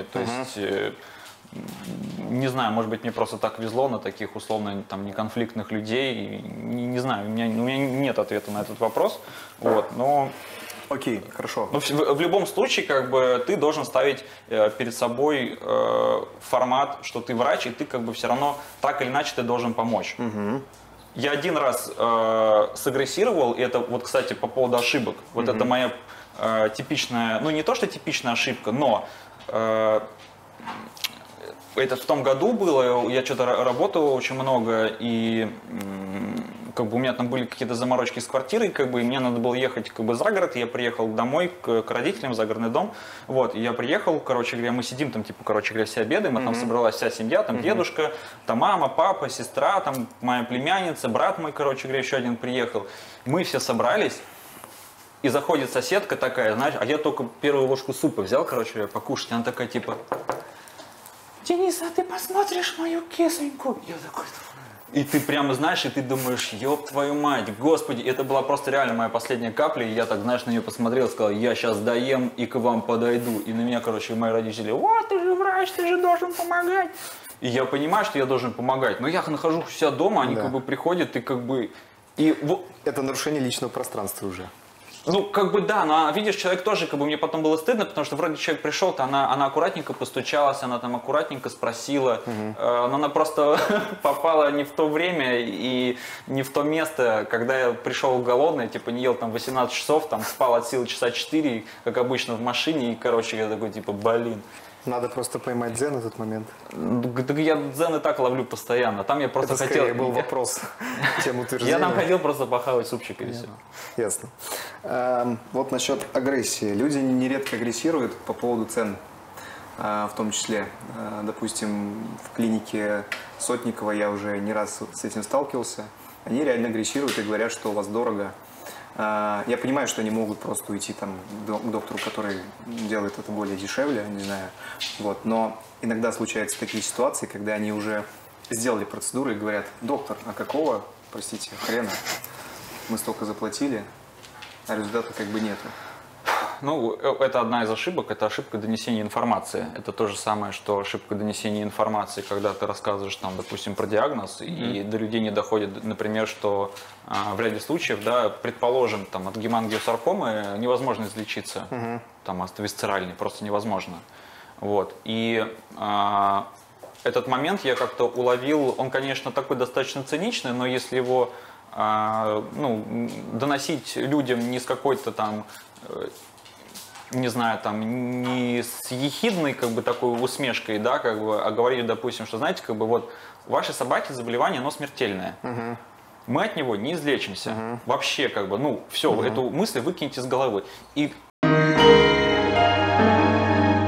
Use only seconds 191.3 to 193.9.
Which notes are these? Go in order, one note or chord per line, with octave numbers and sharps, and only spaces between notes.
D#3 A#6 C7
C#2 A#4 F#7
G2 D#4 G#5
F5
A3